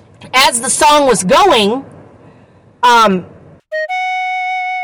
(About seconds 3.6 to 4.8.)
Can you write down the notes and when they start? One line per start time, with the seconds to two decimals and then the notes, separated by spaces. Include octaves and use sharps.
3.72 D#5
3.89 F#5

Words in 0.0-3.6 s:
as the song was going, um,